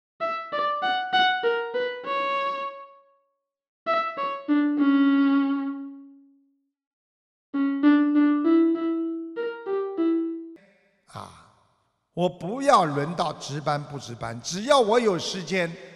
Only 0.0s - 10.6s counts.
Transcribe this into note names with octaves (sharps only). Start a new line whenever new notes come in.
E5
D5
F#5
F#5
A#4
B4
C#5
E5
C#5
D4
C#4
C#4
D4
D4
E4
E4
A#4
G4
E4